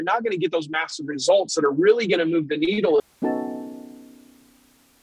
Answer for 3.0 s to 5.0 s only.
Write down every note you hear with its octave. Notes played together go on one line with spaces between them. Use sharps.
B3 C#4 D#4 F#4 A4 A5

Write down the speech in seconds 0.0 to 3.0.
not going to get those massive results that are really going to move the needle